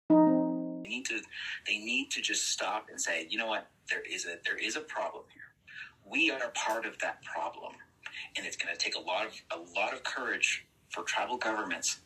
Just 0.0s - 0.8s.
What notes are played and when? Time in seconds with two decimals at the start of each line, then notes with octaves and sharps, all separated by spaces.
0.10 F3 D#4
0.27 C4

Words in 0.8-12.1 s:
need to, they need to just stop and say, you know what? There is a, there is a problem here we are part of that problem and it's going to take a lot of a lot of courage for tribal governments,